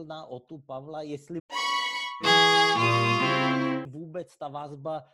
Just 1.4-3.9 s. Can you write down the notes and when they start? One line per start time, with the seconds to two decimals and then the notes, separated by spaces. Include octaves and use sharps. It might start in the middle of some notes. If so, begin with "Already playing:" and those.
1.53 B5 C#6
2.24 E3 G#4 C#6
2.78 A#2 G3 F4 D#6
3.19 C#3 C4 E4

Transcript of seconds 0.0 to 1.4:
na Otu Pavla, jestli